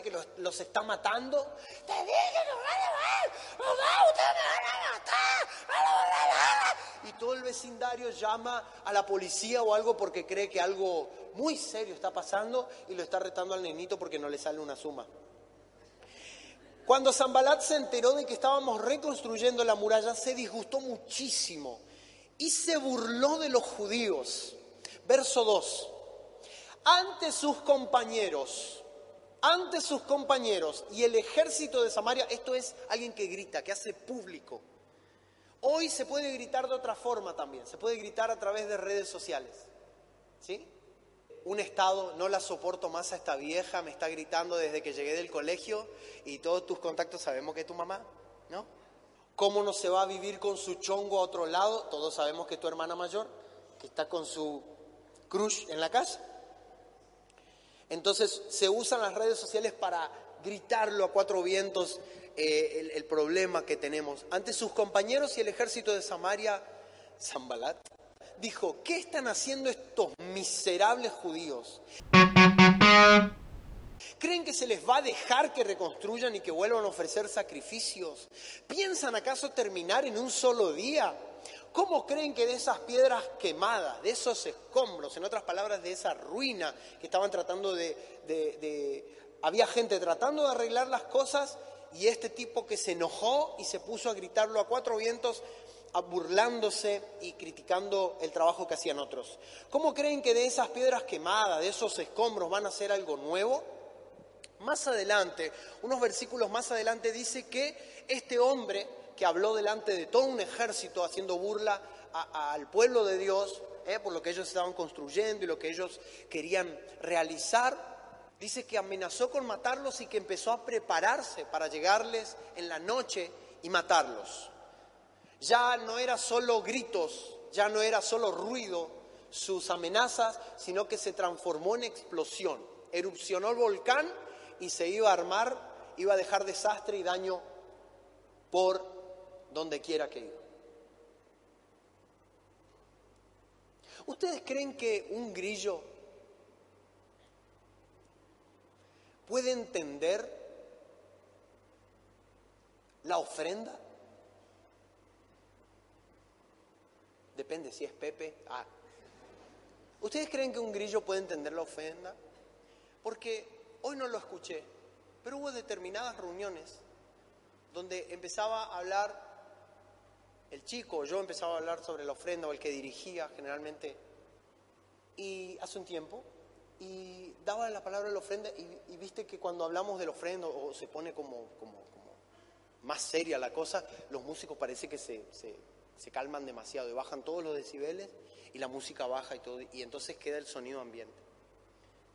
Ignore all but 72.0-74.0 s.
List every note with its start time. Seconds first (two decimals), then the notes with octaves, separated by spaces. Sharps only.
72.14 F#3
72.36 F#3
72.59 F#3
72.82 G#3